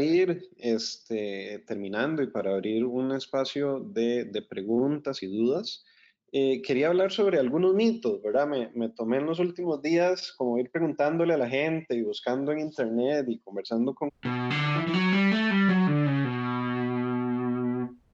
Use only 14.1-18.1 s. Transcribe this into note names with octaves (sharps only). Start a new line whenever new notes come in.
B2
D3
E3
E3
F#3
G3
A3
G3
F#3
D3
C#3
B2